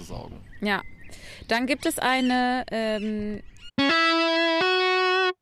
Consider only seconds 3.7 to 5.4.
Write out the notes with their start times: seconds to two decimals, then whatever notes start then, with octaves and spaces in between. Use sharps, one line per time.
3.79 C#4
3.89 E4
4.61 F#4